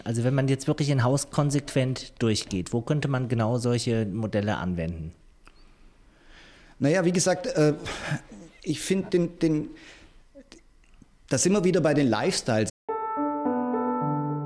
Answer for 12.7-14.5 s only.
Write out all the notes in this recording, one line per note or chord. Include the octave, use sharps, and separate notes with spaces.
A4
D4
B3
A4
D3
A4